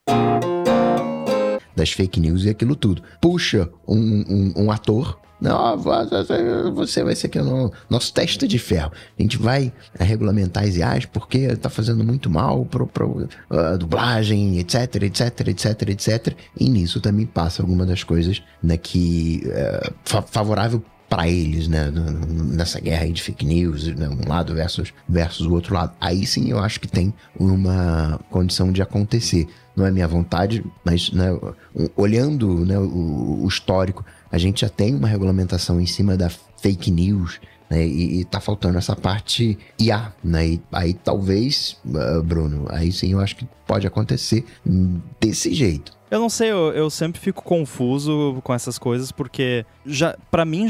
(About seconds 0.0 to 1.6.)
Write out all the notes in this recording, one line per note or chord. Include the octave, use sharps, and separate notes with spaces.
G2 A#2 D3 C4 G#4 F5
F3
G2 D3 F3 A#3 C4 F4
D#2 C#5
G#3 C4 D#4 A4